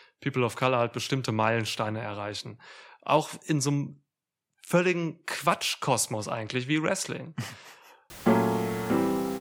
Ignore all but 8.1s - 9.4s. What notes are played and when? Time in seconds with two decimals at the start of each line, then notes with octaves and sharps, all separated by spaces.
8.26 A#2 F#3 A3 C#4
8.90 E3 G3 C4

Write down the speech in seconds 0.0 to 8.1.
People of Color halt bestimmte Meilensteine erreichen. Auch in so einem völligen Quatschkosmos eigentlich, wie Wrestling.